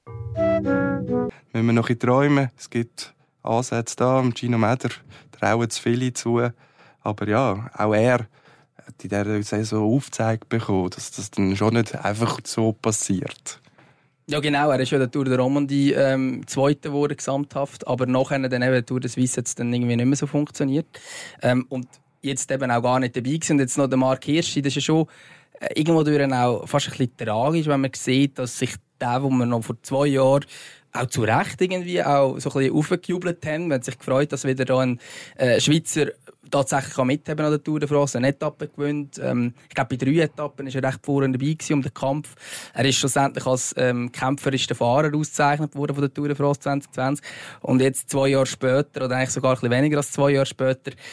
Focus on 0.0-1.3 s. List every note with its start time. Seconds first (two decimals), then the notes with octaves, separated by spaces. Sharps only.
0.07 E2 G2 A#2
0.36 G3 D#4 F#4 E5
0.65 C3 F#3 C#4 B4
1.08 B3 G#4 B4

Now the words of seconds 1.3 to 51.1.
Müssen wir noch ein träumen. Es gibt Ansätze da. Gino Meder trauen zu viele zu. Aber ja, auch er in dieser Saison aufgezeigt bekommen, dass das dann schon nicht einfach so passiert. Ja genau, er ist ja der Tour de Romandie ähm, Zweiter geworden, gesamthaft, aber nachher dann eben der Tour de Suisse hat es dann irgendwie nicht mehr so funktioniert. Ähm, und jetzt eben auch gar nicht dabei gewesen. Und jetzt noch der Mark Hirschi, das ist ja schon äh, irgendwo durch auch fast ein bisschen tragisch, wenn man sieht, dass sich der, wo man noch vor zwei Jahren auch zu Recht irgendwie auch so ein bisschen aufgejubelt haben. Man hat sich gefreut, dass wieder da ein äh, Schweizer tatsächlich kann mithaben an der Tour de France, eine Etappe gewinnt. Ähm, ich glaube, bei drei Etappen ist er recht vorne dabei gewesen um den Kampf. Er ist schlussendlich als ähm, kämpferischer Fahrer ausgezeichnet worden von der Tour de France 2020. Und jetzt zwei Jahre später, oder eigentlich sogar ein bisschen weniger als zwei Jahre später,